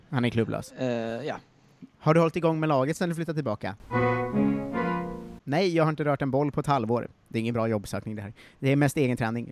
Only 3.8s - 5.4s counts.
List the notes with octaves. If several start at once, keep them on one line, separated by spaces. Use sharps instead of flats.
A#2 F3 B3 F#4 B4
C#3 G#3 C#4
F3 A#3 F4 B4